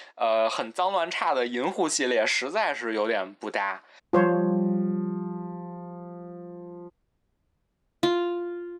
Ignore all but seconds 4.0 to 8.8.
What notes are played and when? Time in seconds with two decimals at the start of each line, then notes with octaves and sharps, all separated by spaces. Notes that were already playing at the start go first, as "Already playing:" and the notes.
4.13 F3 G3 F4 C5 C#5
8.03 F4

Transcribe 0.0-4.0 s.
呃，很脏乱差的银护系列实在是有点不搭。